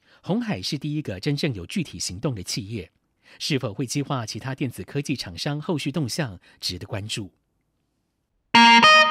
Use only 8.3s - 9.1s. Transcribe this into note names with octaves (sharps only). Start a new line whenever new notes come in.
A#3
D#5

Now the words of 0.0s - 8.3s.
鸿海是第一个真正有具体行动的企业，是否会激化其他电子科技厂商后续动向，值得关注。